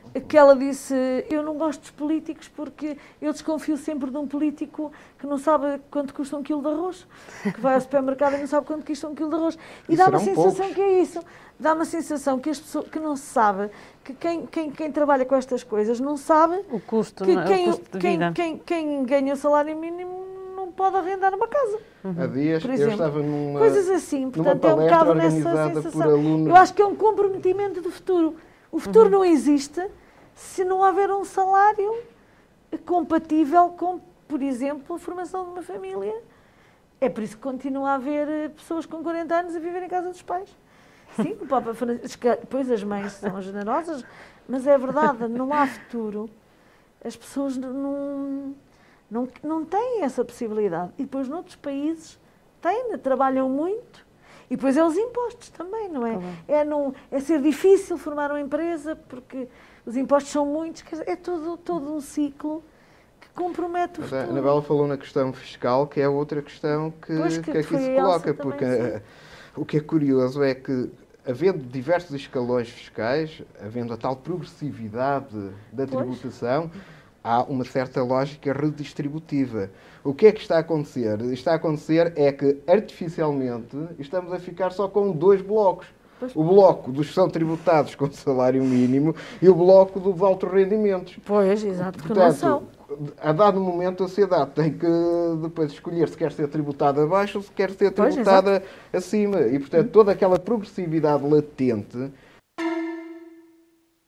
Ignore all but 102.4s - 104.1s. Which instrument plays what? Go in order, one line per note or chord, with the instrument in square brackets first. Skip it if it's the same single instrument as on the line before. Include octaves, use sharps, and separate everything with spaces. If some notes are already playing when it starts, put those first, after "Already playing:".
[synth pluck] E4 F4 A#5 A6 C7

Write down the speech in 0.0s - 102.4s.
que ela disse: Eu não gosto dos políticos porque eu desconfio sempre de um político que não sabe quanto custa um quilo de arroz, que vai ao supermercado e não sabe quanto custa um quilo de arroz. E, dá uma sensação poucos. que é isso. Dá uma sensação que, as pessoas, que não se sabe, que quem, quem, quem trabalha com estas coisas não sabe o custo, que não, é? quem, o custo quem, quem, quem ganha o salário mínimo não pode arrendar uma casa. Uhum. Há dias eu estava numa. Coisas assim, portanto, é um bocado nessa sensação. Eu acho que é um comprometimento do futuro. O futuro uhum. não existe se não houver um salário compatível com, por exemplo, a formação de uma família. É por isso que continua a haver eh, pessoas com 40 anos a viver em casa dos pais. Sim, o Papa Francisco, depois as mães são generosas, mas é verdade, não há futuro. As pessoas não não, não têm essa possibilidade. E depois, noutros países, têm, trabalham muito. E depois é os impostos também, não é? É, não, é ser difícil formar uma empresa porque os impostos são muitos. Dizer, é todo, todo um ciclo que compromete o Mas futuro. A Anabela falou na questão fiscal, que é outra questão que, Pois, que que aqui foi se coloca, também, porque sim. eh, o que é curioso é que, havendo diversos escalões fiscais, havendo a tal progressividade da Pois. Há uma certa lógica redistributiva. O que é que está a acontecer? Está a acontecer é que, artificialmente, estamos a ficar só com dois blocos. Pois. O bloco dos que são tributados com salário mínimo e o bloco dos altos rendimentos. Pois, exato, que não são. a dado momento a sociedade tem que depois escolher se quer ser tributada abaixo ou se quer ser Pois, tributada acima. E, portanto, toda aquela progressividade latente